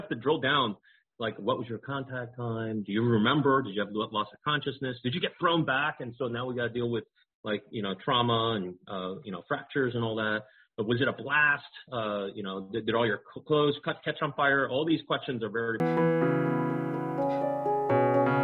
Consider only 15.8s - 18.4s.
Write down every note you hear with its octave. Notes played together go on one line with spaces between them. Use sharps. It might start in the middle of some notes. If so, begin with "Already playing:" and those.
Already playing: E3 B3
E3 B4
C#3 F#4
B3
B3
B4
C#4
D5
G#4
B2 C#4
C#4
C#3